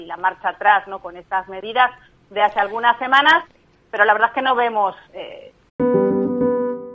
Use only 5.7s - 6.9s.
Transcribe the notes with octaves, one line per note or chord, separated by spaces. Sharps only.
B3
G3
B3
B3
B3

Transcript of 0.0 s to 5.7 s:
y la marcha atrás, ¿no? Con estas medidas de hace algunas semanas, pero la verdad es que no vemos eh,